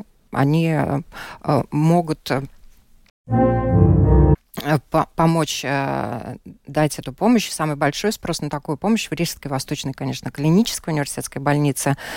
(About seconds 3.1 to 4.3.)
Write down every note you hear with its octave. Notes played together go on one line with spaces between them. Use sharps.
A#1 C4
G1 C2 F2 D3
C2 F2 D3 D#3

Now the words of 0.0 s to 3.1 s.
они могут